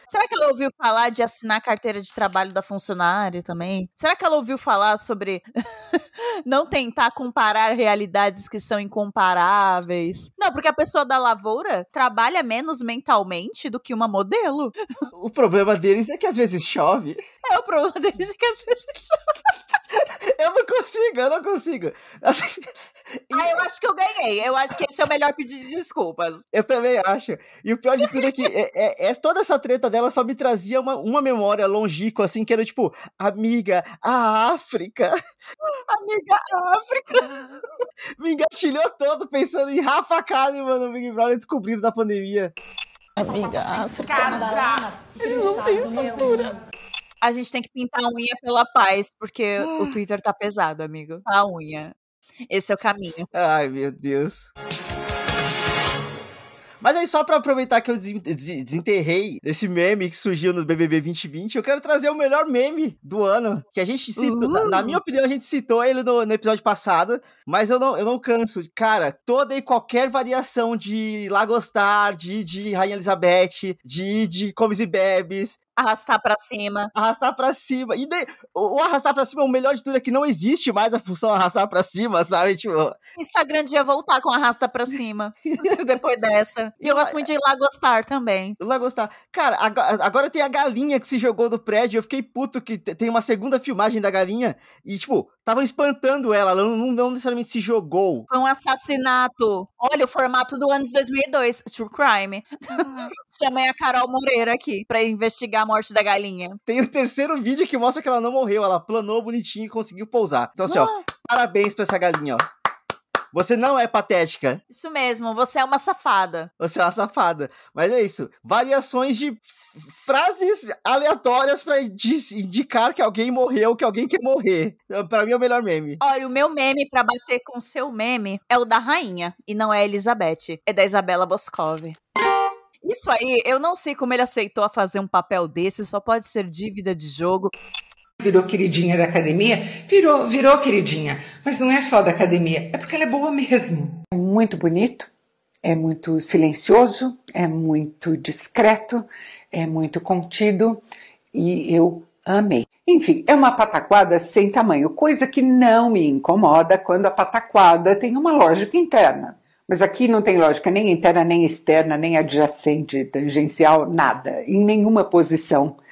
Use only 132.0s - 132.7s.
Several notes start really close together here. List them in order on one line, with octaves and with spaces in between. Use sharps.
C6 G#4 A#4 G4